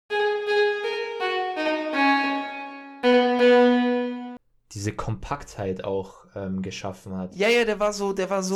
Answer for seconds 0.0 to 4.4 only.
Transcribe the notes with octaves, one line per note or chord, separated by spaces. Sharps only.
G#4
G#4
A#4
F#4
D#4
C#4
B3
B3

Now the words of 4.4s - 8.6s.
diese Kompaktheit auch ähm, geschaffen hat. Ja, ja, der war so, der war so.